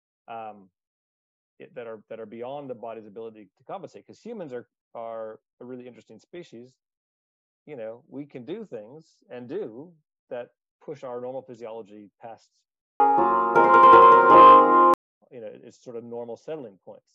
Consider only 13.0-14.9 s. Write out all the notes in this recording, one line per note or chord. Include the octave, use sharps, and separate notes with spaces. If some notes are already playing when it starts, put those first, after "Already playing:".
Already playing: C#4 G#4 A#4
F#3 A#3 F4
F3 G#3 C4 A#4
C5
A#4
C5
F#3 C4 F4 A#4
C5
A#4
F3 C4 D#4 G#4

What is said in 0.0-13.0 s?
um, it, that are that are beyond the body's ability to compensate. Because humans are are a really interesting species you know, we can do things and do that push our normal physiology past,